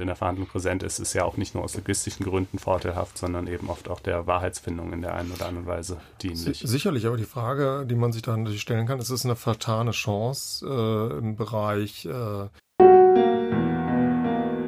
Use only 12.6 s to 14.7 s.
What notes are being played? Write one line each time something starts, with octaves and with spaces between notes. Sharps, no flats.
G3 F#4
A#3
E2
B2
A#3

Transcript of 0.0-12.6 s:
in der Verhandlung präsent ist, ist ja auch nicht nur aus logistischen Gründen vorteilhaft, sondern eben oft auch der Wahrheitsfindung in der einen oder anderen Weise dienlich. Sicherlich, aber die Frage, die man sich dann natürlich stellen kann, ist es eine vertane Chance äh, im Bereich, äh,